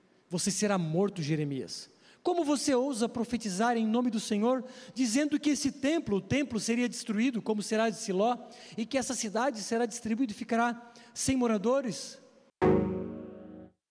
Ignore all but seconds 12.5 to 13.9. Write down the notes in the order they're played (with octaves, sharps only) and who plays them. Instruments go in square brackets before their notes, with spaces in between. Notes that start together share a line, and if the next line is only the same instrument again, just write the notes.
[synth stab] D#2 G#2 D#3 F#3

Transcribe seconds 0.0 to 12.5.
Você será morto, Jeremias. Como você ousa profetizar em nome do Senhor, dizendo que esse templo, o templo seria destruído, como será de Siló, e que essa cidade será distribuída e ficará sem moradores?